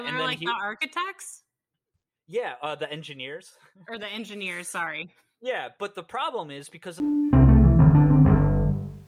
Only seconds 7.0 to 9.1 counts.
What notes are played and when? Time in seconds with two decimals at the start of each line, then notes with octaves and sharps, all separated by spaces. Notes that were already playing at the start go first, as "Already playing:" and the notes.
Already playing: D4
7.33 C2 C3 C4
7.48 A3
7.64 E3
7.79 G1 G2 D3 C4
7.95 D4
8.10 C4
8.25 G1 G2 D3 G3